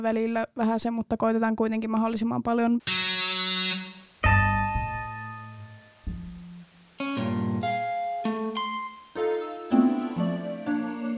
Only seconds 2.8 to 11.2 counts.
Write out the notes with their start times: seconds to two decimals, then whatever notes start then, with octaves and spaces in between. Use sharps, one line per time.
2.88 F#3
4.24 G1 G2 D#5 A5
4.75 A2
6.07 F3
7.00 C#4
7.17 G2 A#2
7.63 G#4 F5
8.25 A3
8.57 C6
9.15 D#4 F4 A4 D#5 F5
9.41 E6
9.70 A3 B3 C4 D4 E4 F4
10.16 F3 A3 D5
10.66 A#3 D4 C#5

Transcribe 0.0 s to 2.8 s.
välillä vähän se, mutta koitetaan kuitenkin mahdollisimman paljon